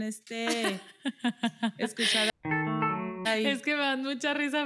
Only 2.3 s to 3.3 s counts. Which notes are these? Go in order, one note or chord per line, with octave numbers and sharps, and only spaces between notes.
D#3
A4
A3
A4
F#3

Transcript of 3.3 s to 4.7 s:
ahí. Es que me dan mucha risa